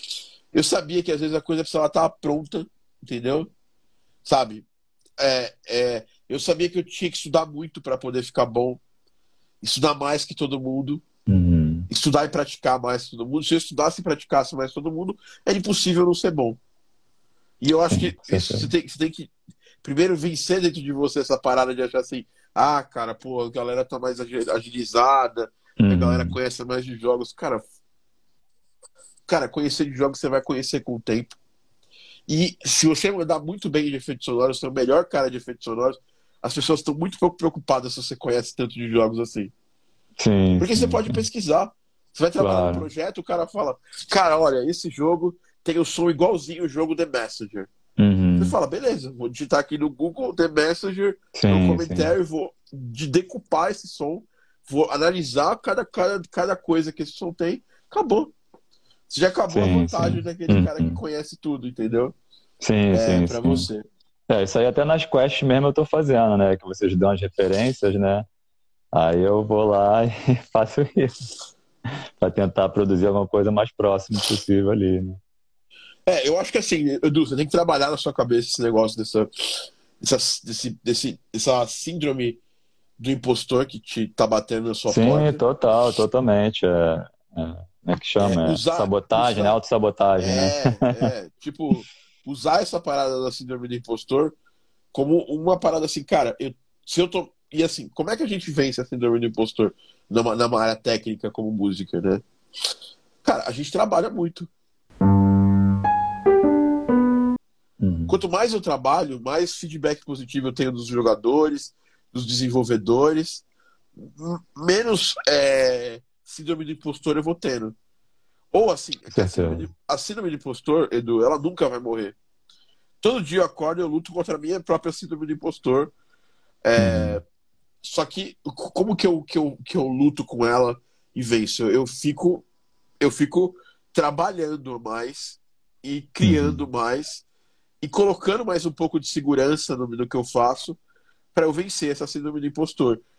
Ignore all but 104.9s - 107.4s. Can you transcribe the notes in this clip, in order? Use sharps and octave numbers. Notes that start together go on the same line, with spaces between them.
G2
G#5
G4
D4
B3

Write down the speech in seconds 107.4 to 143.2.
Uhum. Quanto mais eu trabalho, mais feedback positivo eu tenho dos jogadores, dos desenvolvedores, menos é, síndrome do impostor eu vou tendo. Ou assim, a Certeza. síndrome, de, a síndrome do impostor, Edu, ela nunca vai morrer. Todo dia eu acordo e eu luto contra a minha própria síndrome do impostor. É, Só que como que eu, que, eu, que eu luto com ela e venço? Eu fico, eu fico trabalhando mais e criando mais e colocando mais um pouco de segurança no, no que eu faço para eu vencer essa síndrome do impostor.